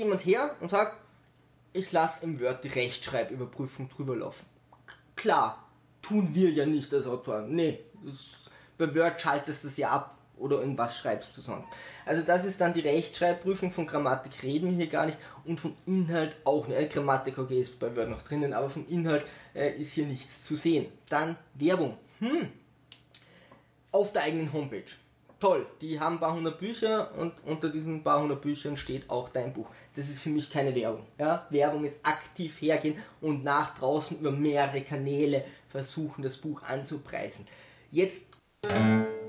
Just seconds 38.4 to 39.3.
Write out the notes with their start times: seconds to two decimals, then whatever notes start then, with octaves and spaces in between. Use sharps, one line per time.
38.64 G#3
38.69 G2
38.75 A2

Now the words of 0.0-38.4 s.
jemand her und sagt, ich lasse im Word die Rechtschreibüberprüfung drüber laufen. Klar, tun wir ja nicht als Autoren. Nee, das, bei Word schaltest du das ja ab. Oder in was schreibst du sonst? Also das ist dann die Rechtschreibprüfung, von Grammatik reden wir hier gar nicht und vom Inhalt auch nicht. Äh, Grammatik, okay, ist bei Word noch drinnen, aber vom Inhalt äh, ist hier nichts zu sehen. Dann Werbung. Hm. Auf der eigenen Homepage. Toll, die haben ein paar hundert Bücher und unter diesen paar hundert Büchern steht auch dein Buch. Das ist für mich keine Werbung. Ja? Werbung ist aktiv hergehen und nach draußen über mehrere Kanäle versuchen, das Buch anzupreisen. Jetzt